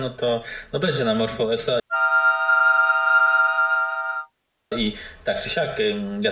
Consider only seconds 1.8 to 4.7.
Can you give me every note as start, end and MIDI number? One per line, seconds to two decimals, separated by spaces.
1.92 4.20 76
1.92 4.20 79
1.92 4.20 82
1.92 4.20 87
1.92 4.20 89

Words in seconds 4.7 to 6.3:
i tak czy siak, ja